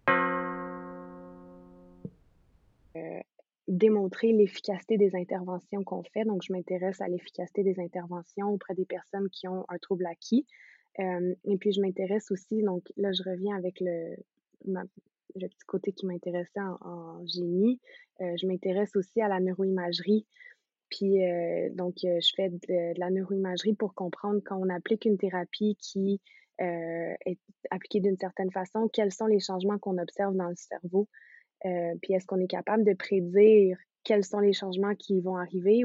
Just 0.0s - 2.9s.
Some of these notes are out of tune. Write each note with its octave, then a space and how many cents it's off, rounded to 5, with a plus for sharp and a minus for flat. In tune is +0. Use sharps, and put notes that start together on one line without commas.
F3 +45 C4 +35 B4 +0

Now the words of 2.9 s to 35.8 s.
démontrer l'efficacité des interventions qu'on fait. Donc, je m'intéresse à l'efficacité des interventions auprès des personnes qui ont un trouble acquis. Euh, et puis, je m'intéresse aussi, donc là, je reviens avec le, le petit côté qui m'intéressait en, génie. Euh, je m'intéresse aussi à la neuroimagerie. Puis, euh, donc, je fais de, la neuroimagerie pour comprendre quand on applique une thérapie qui est appliquée d'une certaine façon, quels sont les changements qu'on observe dans le cerveau. Euh, puis est-ce qu'on est capable de prédire quels sont les changements qui vont arriver